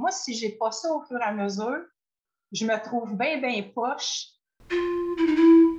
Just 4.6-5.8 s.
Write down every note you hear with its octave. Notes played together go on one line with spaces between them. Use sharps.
F4
E4
D#4
E4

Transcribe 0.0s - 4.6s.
Moi, si j'ai pas ça au fur et à mesure, je me trouve bien, bien poche,